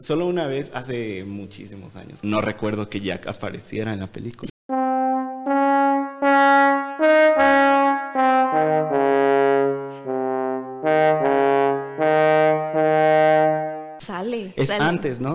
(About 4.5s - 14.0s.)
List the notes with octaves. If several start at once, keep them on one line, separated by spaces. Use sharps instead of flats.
C4
C#4
C#4
D#4
C#4
C4
D#3
C#3
C3
D#3
C#3
D#3
D#3